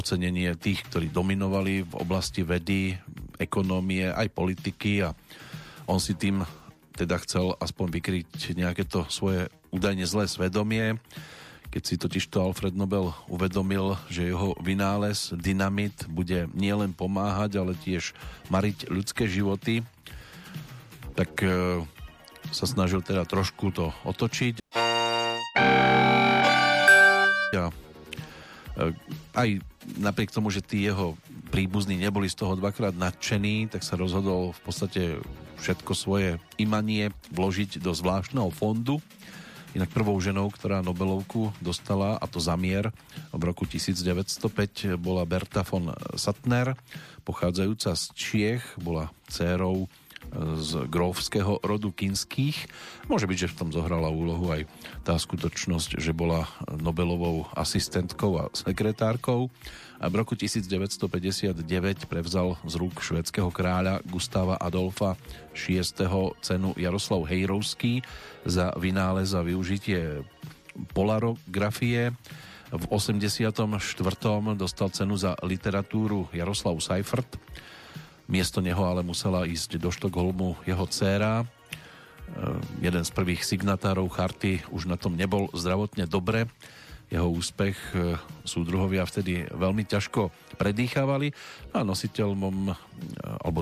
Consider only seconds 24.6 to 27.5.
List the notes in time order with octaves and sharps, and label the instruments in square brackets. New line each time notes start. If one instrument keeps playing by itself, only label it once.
[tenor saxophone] A#2 [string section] A#5
[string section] C2 A#3 [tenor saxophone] G3 [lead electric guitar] F#5 G5
[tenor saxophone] D4 [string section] D5
[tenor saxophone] G3 [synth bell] G6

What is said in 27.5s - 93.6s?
a e, aj napriek tomu, že tí jeho príbuzní neboli z toho dvakrát nadšení, tak sa rozhodol v podstate všetko svoje imanie vložiť do zvláštneho fondu. Inak prvou ženou, ktorá Nobelovku dostala, a to za mier, v roku 1905 bola Berta von Sattner, pochádzajúca z Čiech, bola dcérou z grófskeho rodu kinských. Môže byť, že v tom zohrala úlohu aj tá skutočnosť, že bola Nobelovou asistentkou a sekretárkou a v roku 1959 prevzal z rúk švedského kráľa Gustava Adolfa VI. cenu Jaroslav Hejrovský za vynález a využitie polarografie. V 84. dostal cenu za literatúru Jaroslav Seifert Miesto neho ale musela ísť do Štokholmu jeho dcéra. E, jeden z prvých signatárov charty už na tom nebol zdravotne dobre. Jeho úspech e, súdruhovia vtedy veľmi ťažko predýchávali a nositeľom, e, alebo